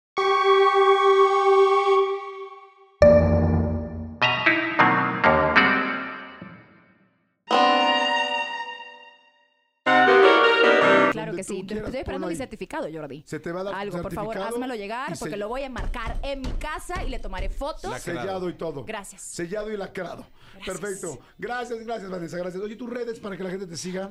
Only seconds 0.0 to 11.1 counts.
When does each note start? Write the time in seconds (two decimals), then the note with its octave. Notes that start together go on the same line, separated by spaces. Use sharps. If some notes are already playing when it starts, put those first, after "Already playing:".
0.17 G4 C#6
3.02 F2 E3 A#3 D5
4.22 B2 D#5 E5 A#5
4.46 D#4 E4
4.79 B2 D#3 F#3 A#3 C4
5.24 D#2 D3 A#3
5.56 G3 G#3 C4 F#4 D5
7.51 B3 C4 D4 A#5
9.87 C3 C4 D#4 F#5
10.07 A#3 B3 G4
10.23 E4 F#4 G#4 A#4 C#5 D5
10.44 A#4
10.64 A#3 B3 D4 D#4 G4 B4
10.81 C3 E3 G3 D4 D#4